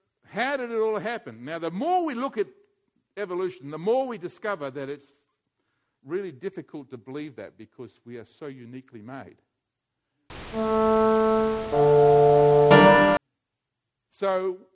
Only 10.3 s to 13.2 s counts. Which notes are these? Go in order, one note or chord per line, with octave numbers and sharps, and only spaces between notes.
A3
D3 F5
G3 D4 A#4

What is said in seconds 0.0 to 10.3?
how did it all happen? Now, the more we look at evolution, the more we discover that it's really difficult to believe that because we are so uniquely made.